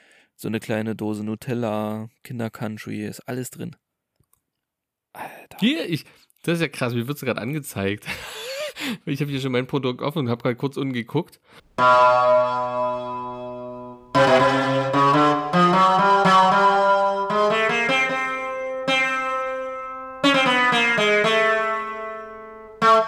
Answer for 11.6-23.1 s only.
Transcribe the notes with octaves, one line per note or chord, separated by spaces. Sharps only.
B2
C3
B2
C3
C#3
D3
F3
F#3
G3
F#3
G3
G#3
A3
A#3
C4
C4
C4
C#4
C4
B3
A#3
G#3
A3
A3